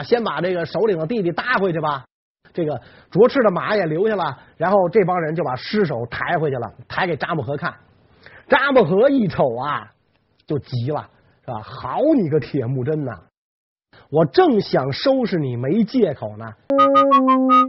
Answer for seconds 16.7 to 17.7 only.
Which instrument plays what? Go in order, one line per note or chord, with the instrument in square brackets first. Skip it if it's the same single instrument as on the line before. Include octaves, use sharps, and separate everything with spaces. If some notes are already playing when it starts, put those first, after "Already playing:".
Already playing: [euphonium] C#4
[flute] D#6
D#6
[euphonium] C4 [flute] C#6
[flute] C6
D#6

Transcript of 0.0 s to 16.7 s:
先把这个首领的弟弟搭回去吧。这个卓赤的马也留下了，然后这帮人就把尸首抬回去了，抬给扎木合看。扎木合一瞅啊，就急了，是吧？好你个铁木真呐！我正想收拾你没借口呢，